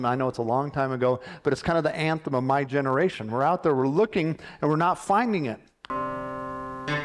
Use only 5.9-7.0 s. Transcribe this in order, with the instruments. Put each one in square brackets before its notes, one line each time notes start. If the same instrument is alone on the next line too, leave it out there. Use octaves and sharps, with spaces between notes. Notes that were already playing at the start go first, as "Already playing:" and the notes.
Already playing: [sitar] C3 [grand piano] C4 D4
[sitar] D3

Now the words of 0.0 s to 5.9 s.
I know it's a long time ago, but it's kind of the anthem of my generation. We're out there, we're looking, and we're not finding it.